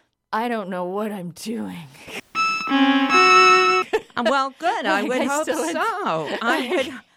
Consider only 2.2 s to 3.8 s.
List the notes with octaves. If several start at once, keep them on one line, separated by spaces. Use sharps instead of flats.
E6
C4 C#4
F#4 E6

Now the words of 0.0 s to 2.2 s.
I don't know what I'm doing.